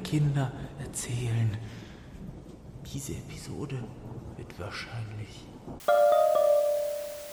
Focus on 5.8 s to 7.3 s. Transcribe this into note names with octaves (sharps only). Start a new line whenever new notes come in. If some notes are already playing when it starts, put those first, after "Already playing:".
D5 F5
D#5
D5